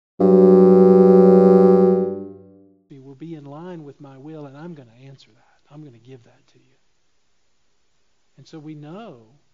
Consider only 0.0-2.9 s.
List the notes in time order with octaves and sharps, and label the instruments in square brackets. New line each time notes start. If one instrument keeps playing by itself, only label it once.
[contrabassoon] G2 [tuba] F#3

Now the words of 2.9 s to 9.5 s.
me will be in line with my will, and I'm going to answer that. I'm going to give that to you. And so we know,